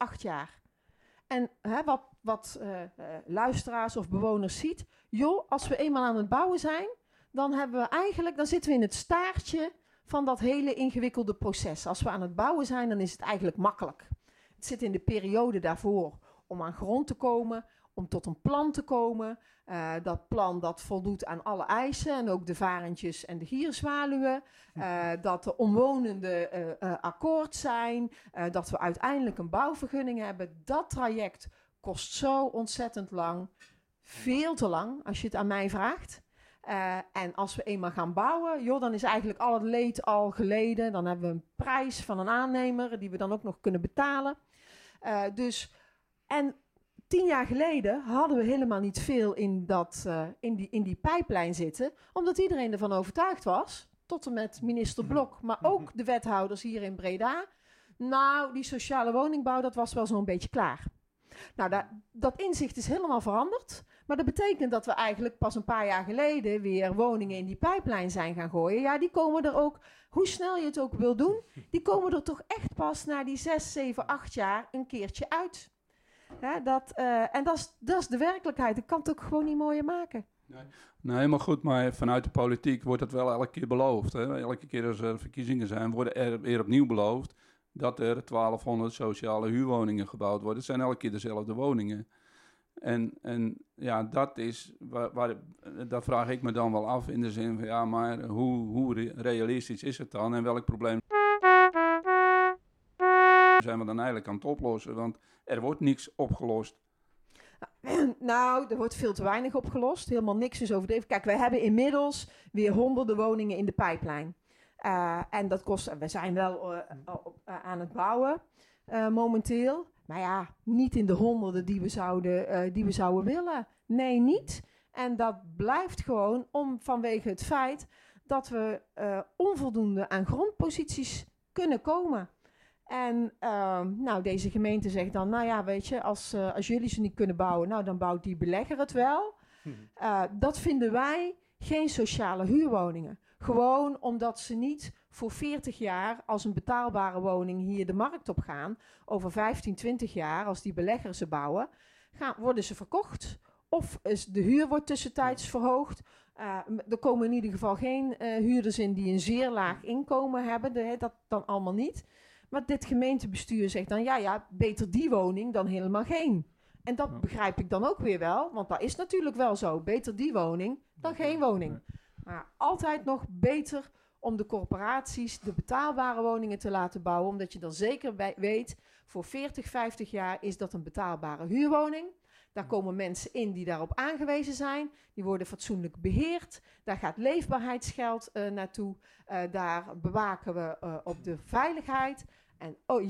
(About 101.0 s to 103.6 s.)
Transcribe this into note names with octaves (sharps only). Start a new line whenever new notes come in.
G#4
F#4
E4
F#4
F#4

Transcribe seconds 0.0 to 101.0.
8 jaar. En hè, wat, wat uh, luisteraars of bewoners ziet, joh, als we eenmaal aan het bouwen zijn, dan hebben we eigenlijk, dan zitten we in het staartje van dat hele ingewikkelde proces. Als we aan het bouwen zijn, dan is het eigenlijk makkelijk. Het zit in de periode daarvoor om aan grond te komen, om tot een plan te komen. Uh, dat plan dat voldoet aan alle eisen en ook de varentjes en de gierzwaluwen. Uh, dat de omwonenden uh, akkoord zijn. dat we uiteindelijk een bouwvergunning hebben. Dat traject kost zo ontzettend lang. Veel te lang, als je het aan mij vraagt. En als we eenmaal gaan bouwen, joh, dan is eigenlijk al het leed al geleden. Dan hebben we een prijs van een aannemer die we dan ook nog kunnen betalen. Dus, en tien jaar geleden hadden we helemaal niet veel in, dat, uh, in, die, in die pijplijn zitten, omdat iedereen ervan overtuigd was, tot en met minister Blok, maar ook de wethouders hier in Breda. Nou, die sociale woningbouw, dat was wel zo'n beetje klaar. Nou, dat, dat inzicht is helemaal veranderd. Maar dat betekent dat we eigenlijk pas een paar jaar geleden weer woningen in die pijplijn zijn gaan gooien. Ja, die komen er ook, hoe snel je het ook wil doen, die komen er toch echt pas na die 6, 7, 8 jaar een keertje uit. Ja, dat, uh, en dat is, dat de werkelijkheid. Ik kan het ook gewoon niet mooier maken. Nee. nee, maar goed, maar vanuit de politiek wordt het wel elke keer beloofd. Hè? Elke keer als er verkiezingen zijn, worden er weer opnieuw beloofd dat er 1200 sociale huurwoningen gebouwd worden. Het zijn elke keer dezelfde woningen. En, en ja, dat is waar, dat vraag ik me dan wel af in de zin van ja, maar hoe, hoe realistisch is het dan en welk probleem